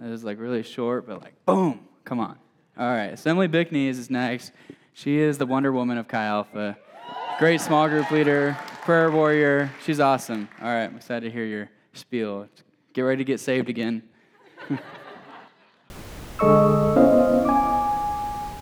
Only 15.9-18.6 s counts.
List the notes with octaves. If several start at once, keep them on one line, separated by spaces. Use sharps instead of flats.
D3 G#3 A4 D#5 C#6 E6
B3 C#4 E4 C5 D#5 F5
G#5 D6